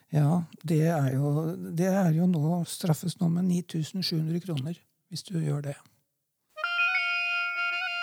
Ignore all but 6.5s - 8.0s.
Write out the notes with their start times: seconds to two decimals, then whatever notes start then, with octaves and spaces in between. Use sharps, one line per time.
6.57 D#5
6.63 F5 F6
6.78 F5 D#7
6.88 F#5
6.95 F5 C#7
7.56 F5
7.71 F5
7.81 F#5
7.87 F5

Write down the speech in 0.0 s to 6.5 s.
Ja, det er jo, det er jo nå straffes nå med 9700 kroner hvis du gjør det.